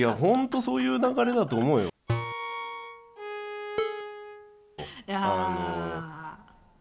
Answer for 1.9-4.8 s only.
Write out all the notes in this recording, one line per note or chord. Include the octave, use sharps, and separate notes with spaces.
A#2 A#4 C#6
G#4
A4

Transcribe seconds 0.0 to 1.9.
いや本当そういう流れだと思うよ。